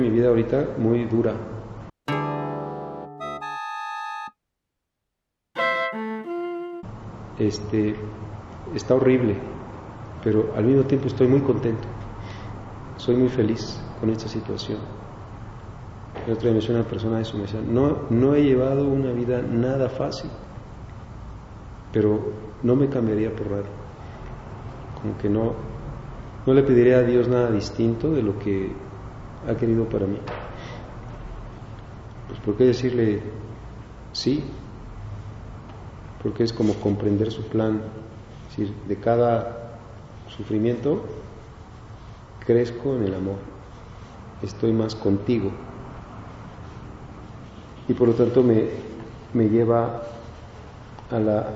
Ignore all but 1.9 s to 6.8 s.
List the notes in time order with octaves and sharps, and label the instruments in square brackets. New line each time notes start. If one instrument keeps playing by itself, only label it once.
[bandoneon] D2 E3 G3 [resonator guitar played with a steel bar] D3 G#4
[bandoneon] D2 E5 D#6
G#5 A5 D#6
[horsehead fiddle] C5 E5
A3
F4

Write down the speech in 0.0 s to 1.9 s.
mi vida ahorita muy dura.